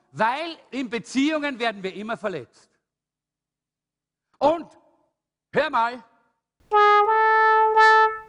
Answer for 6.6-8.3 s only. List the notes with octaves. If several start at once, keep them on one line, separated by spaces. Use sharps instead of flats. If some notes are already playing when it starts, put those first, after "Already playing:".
G#4
A4
A4